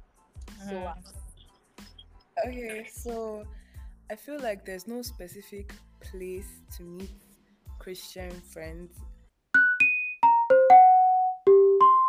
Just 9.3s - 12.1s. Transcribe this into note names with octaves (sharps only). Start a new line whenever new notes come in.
F#6
D#7
A#5
C5
F#5
G4
C6